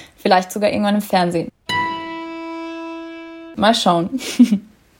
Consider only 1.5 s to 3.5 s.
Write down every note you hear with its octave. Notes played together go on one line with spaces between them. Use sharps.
E4 B5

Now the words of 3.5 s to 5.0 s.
Mal schauen.